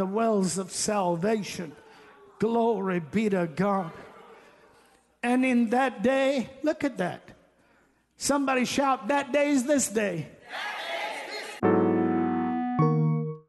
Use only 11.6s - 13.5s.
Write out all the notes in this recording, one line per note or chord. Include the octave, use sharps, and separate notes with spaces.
G#2 F#3 B3 E4 A4
D#3 A#3 A#4 C#6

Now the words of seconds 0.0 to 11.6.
the wells of salvation. Glory be to God. And in that day, look at that. Somebody shout, That day is this day. This